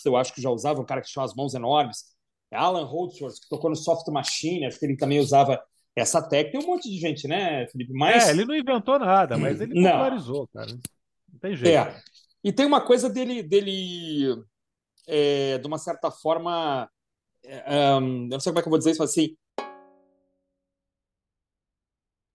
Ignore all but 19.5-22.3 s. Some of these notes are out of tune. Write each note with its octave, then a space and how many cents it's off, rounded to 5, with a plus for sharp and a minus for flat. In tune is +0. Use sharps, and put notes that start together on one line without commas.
F#3 +20 C#4 +0 D5 +0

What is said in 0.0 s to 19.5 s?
eu acho que já usava, um cara que tinha as mãos enormes. Alan Holdsworth, que tocou no Soft Machine, acho que ele também usava essa técnica. Tem um monte de gente, né, Felipe? Mas... É, ele não inventou nada, mas ele popularizou, cara. Não tem jeito. É. E tem uma coisa dele, dele é, de uma certa forma, é, um, eu não sei como é que eu vou dizer isso, mas assim,